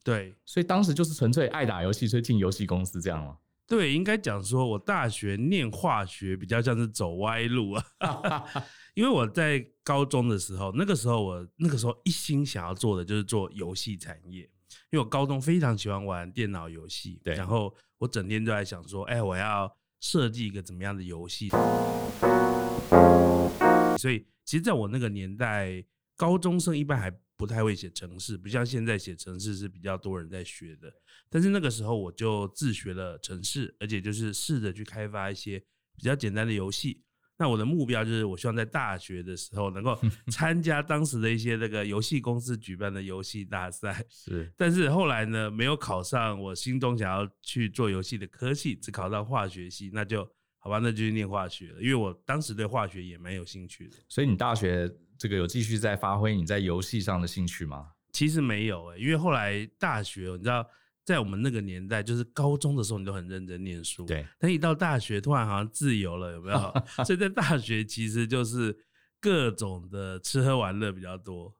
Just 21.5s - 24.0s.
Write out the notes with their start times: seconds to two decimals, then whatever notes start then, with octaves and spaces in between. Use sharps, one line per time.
21.53 A#2 F3 G#3 B3
22.23 A#2 F#3 B3 F#4
22.92 F2 F3 G#3 C#4
23.61 F3 A#3 D#4 F#4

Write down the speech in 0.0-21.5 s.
对。所以当时就是纯粹爱打游戏，所以进游戏公司这样吗？对，应该讲说我大学念化学比较像是走歪路啊。因为我在高中的时候，那个时候我那个时候一心想要做的就是做游戏产业，因为我高中非常喜欢玩电脑游戏，对，然后我整天都在想说，哎，我要设计一个怎么样的游戏。